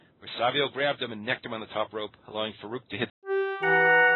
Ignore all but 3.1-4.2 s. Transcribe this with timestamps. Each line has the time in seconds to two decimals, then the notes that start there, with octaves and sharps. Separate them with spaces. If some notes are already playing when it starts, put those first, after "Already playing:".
3.25 G4
3.63 E3 F#5 A#5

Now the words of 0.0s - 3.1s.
where Savio grabbed him and necked him on the top rope, allowing Farouk to hit